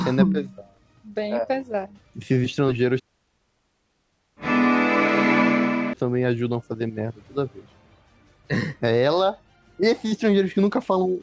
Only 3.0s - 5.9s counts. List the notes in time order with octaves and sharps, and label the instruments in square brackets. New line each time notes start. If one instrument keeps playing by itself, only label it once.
[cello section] D3 G#3 B3 D4 E4